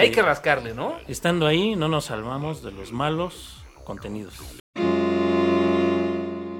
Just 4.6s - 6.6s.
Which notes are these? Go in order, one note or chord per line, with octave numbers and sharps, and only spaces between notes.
F#2 G#3 F4